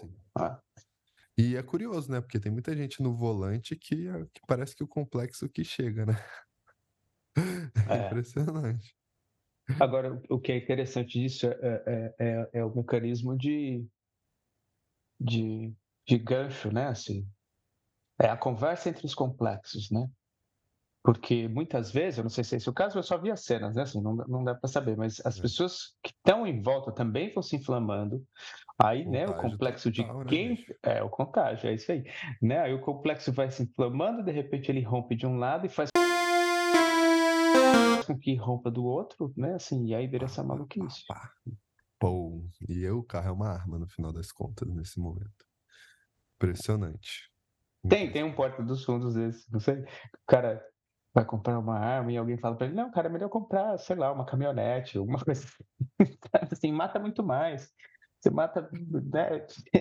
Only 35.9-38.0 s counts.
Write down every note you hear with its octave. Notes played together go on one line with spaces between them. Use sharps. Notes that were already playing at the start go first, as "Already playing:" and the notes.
F4
E4
C4
A#3